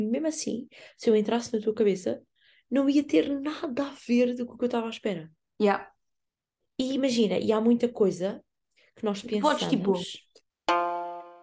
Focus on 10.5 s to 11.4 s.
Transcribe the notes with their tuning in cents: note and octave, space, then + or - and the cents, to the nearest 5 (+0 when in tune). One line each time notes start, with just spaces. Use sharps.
F3 -10